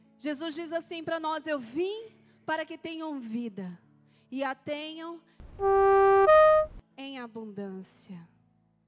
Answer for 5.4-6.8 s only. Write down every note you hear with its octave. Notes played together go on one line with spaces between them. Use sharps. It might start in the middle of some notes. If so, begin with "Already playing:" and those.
G4
D#5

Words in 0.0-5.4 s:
Jesus diz assim para nós: Eu vim para que tenham vida e a tenham